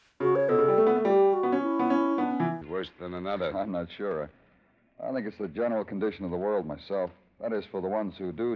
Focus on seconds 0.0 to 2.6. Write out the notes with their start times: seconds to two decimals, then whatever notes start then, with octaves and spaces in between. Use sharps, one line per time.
0.20 C#3 F#4
0.36 C#5
0.49 B2 A4
0.58 C#3
0.68 G3
0.78 A3
0.87 B3
0.96 A3
1.05 G3 G4
1.33 F#4
1.43 B3
1.52 C#4
1.62 E4
1.79 B3
1.90 C#4
2.18 B3 D4
2.32 C#4
2.40 E3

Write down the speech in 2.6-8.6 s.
worse than another. I'm not sure. I think it's the general condition of the world myself. That is, for the ones who do